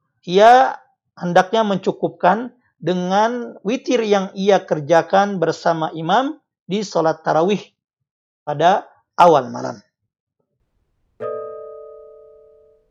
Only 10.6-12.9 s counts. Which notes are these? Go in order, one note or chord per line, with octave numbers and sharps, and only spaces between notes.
A4 B4 D5 D#5 D#6